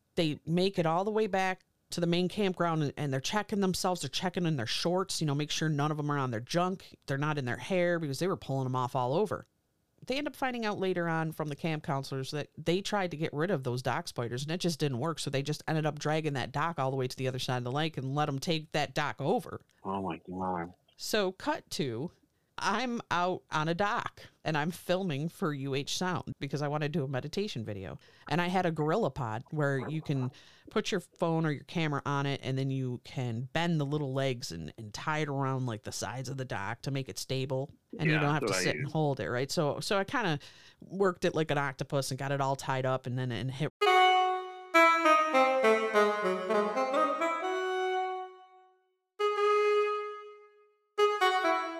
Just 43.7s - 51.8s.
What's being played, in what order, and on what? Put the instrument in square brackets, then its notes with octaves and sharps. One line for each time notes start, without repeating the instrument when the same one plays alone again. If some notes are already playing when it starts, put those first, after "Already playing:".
[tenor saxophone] G#4
F#4
E4
D#4
C4
A3
G#3
F#3
A3
G#3
C4
C#4
D#4
E4
F#4
G#4
G#4
G#4
F#4
E4